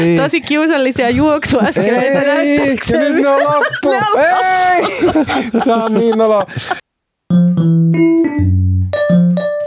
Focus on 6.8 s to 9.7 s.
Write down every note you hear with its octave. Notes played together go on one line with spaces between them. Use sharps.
F3
E3
E4
D4
F#2
D5
F3
D5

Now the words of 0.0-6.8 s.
tosi kiusallisia juoksuaskeleita Ei, näyttääkseen. nyt ne on loppu. Ei! Tämä on niin nolo.